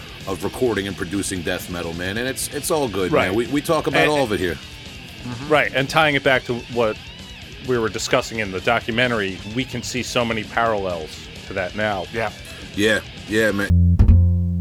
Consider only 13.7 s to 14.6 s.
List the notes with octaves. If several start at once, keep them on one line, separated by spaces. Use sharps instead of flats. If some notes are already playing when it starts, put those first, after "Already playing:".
Already playing: F2
F#2
F2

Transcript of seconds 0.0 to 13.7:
of recording and producing death metal, man. And it's it's all good, Right. man. We we talk about And- all of it here. Right, and tying it back to what we were discussing in the documentary, we can see so many parallels to that now. Yeah. Yeah, yeah, man.